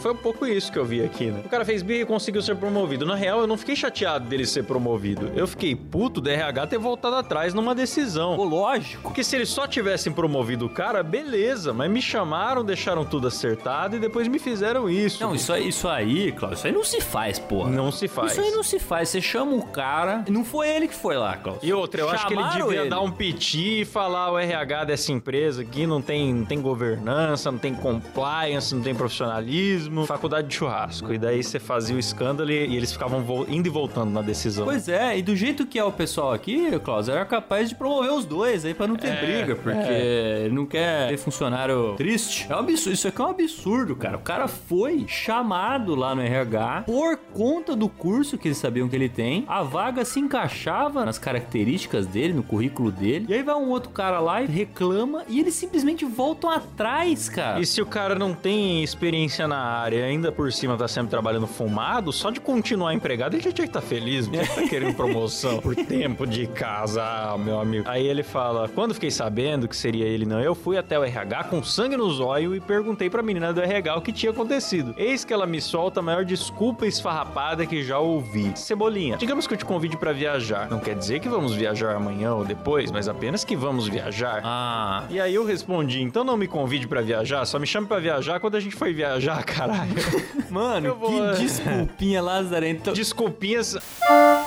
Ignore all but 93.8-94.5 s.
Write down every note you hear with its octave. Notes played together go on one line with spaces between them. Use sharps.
D4 D5 F5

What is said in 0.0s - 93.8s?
Foi um pouco isso que eu vi aqui, né? O cara fez birra e conseguiu ser promovido. Na real, eu não fiquei chateado dele ser promovido. Eu fiquei puto do RH ter voltado atrás numa decisão. Pô, lógico. Porque se eles só tivessem promovido o cara, beleza. Mas me chamaram, deixaram tudo acertado e depois me fizeram isso. Não, isso aí, isso aí, Cláudio, isso aí não se faz, porra. Não se faz. Isso aí não se faz. Você chama o cara. Não foi ele que foi lá, Cláudio. E outra, eu acho que ele Chamaram devia ele. dar um piti e falar o RH dessa empresa aqui não tem, não tem governança, não tem compliance, não tem profissionalismo, faculdade de churrasco. E daí você fazia o escândalo e, eles ficavam indo e voltando na decisão. Pois é, e do jeito que é o pessoal pessoal aqui, Klaus, era capaz de promover os dois aí pra não ter briga, porque ele não quer ter funcionário triste. É um absurdo, isso aqui é um absurdo, cara. O cara foi chamado lá no RH por conta do curso que eles sabiam que ele tem. A vaga se encaixava nas características dele, no currículo dele. E aí vai um outro cara lá e reclama e eles simplesmente voltam atrás, cara. E se o cara não tem experiência na área, ainda por cima tá sempre trabalhando fumado, só de continuar empregado ele já tinha que estar feliz, não tinha que tá querendo promoção por tempo de casa, meu amigo. Aí ele fala: quando fiquei sabendo que seria ele não, eu fui até o RH com sangue nos olhos e perguntei pra menina do RH o que tinha acontecido. Eis que ela me solta a maior desculpa esfarrapada que já ouvi. Cebolinha, digamos que eu te convide pra viajar. Não quer dizer que vamos viajar amanhã ou depois, mas apenas que vamos viajar. Ah, E aí eu respondi, então não me convide pra viajar, só me chame pra viajar quando a gente for viajar, caralho. mano, vou- que desculpinha lazarenta. Desculpinhas